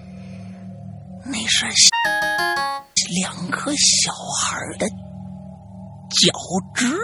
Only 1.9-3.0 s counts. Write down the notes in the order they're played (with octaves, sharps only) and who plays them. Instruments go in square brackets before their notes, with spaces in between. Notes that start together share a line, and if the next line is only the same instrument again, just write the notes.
[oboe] A#5
[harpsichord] D#4 [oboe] G#5
[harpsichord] D#4
F4
C#4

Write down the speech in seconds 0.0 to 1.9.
那是